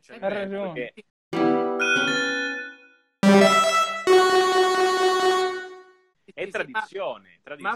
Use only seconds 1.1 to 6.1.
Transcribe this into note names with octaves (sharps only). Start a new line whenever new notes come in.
G3 B3 E4
F6 F#6 D#7
C#4 B4 G5
A6
G3
E5
F#4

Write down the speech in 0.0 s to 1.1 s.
Cioè, Ha ragione.